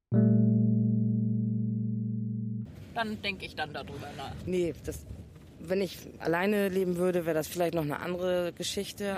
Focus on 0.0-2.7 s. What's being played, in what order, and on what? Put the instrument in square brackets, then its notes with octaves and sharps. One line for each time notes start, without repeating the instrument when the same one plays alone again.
[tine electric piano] A#2 G3 A3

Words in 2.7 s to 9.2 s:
dann denke ich dann darüber nach? Nee, das, wenn ich alleine leben würde, wäre das vielleicht noch eine andere Geschichte.